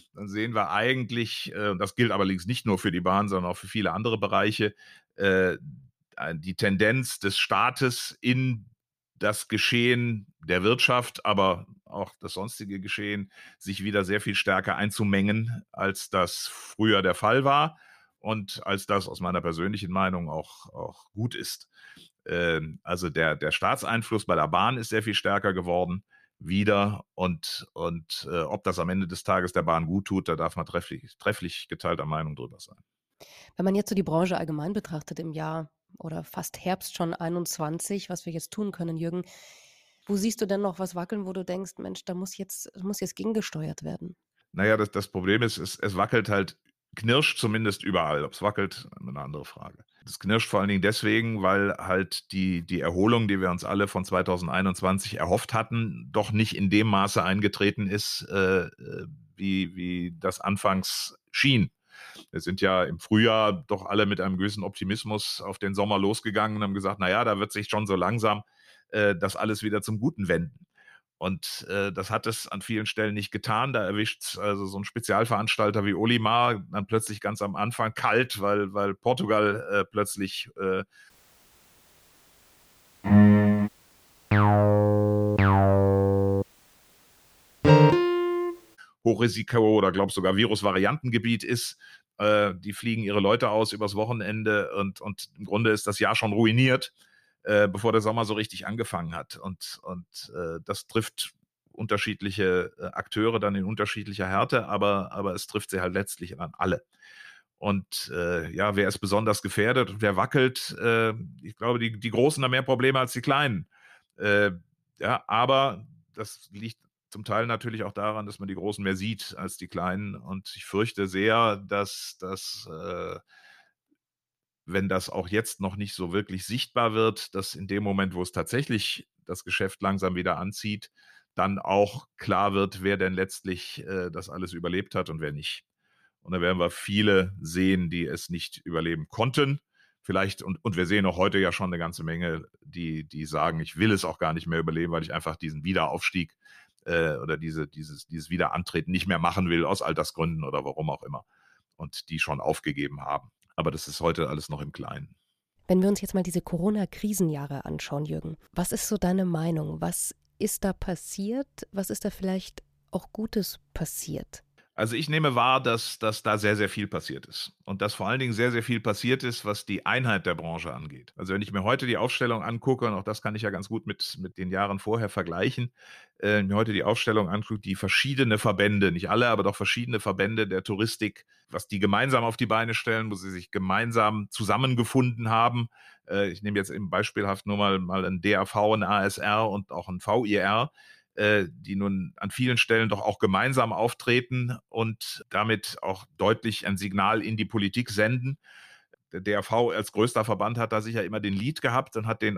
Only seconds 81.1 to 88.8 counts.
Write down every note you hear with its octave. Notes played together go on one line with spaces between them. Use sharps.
G#2
G#2
G2
D3 D#3 A#4 C5 A#5
F4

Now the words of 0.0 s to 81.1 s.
dann sehen wir eigentlich, äh, das gilt allerdings nicht nur für die Bahn, sondern auch für viele andere Bereiche, äh, die Tendenz des Staates in das Geschehen der Wirtschaft, aber auch das sonstige Geschehen, sich wieder sehr viel stärker einzumengen, als das früher der Fall war und als das aus meiner persönlichen Meinung auch, auch gut ist. Ähm, also der, der Staatseinfluss bei der Bahn ist sehr viel stärker geworden wieder und, und äh, ob das am Ende des Tages der Bahn gut tut, da darf man trefflich, trefflich geteilter Meinung drüber sein. Wenn man jetzt so die Branche allgemein betrachtet im Jahr oder fast Herbst schon 21, was wir jetzt tun können, Jürgen, wo siehst du denn noch was wackeln, wo du denkst, Mensch, da muss jetzt, muss jetzt gegengesteuert werden? Naja, das, das Problem ist, es, es wackelt halt knirscht zumindest überall. Ob es wackelt, eine andere Frage. Das knirscht vor allen Dingen deswegen, weil halt die, die Erholung, die wir uns alle von 2021 erhofft hatten, doch nicht in dem Maße eingetreten ist, äh, wie, wie das anfangs schien. Wir sind ja im Frühjahr doch alle mit einem gewissen Optimismus auf den Sommer losgegangen und haben gesagt, na ja, da wird sich schon so langsam äh, das alles wieder zum Guten wenden. Und äh, das hat es an vielen Stellen nicht getan. Da erwischt also so ein Spezialveranstalter wie Olimar dann plötzlich ganz am Anfang kalt, weil, weil Portugal äh, plötzlich äh,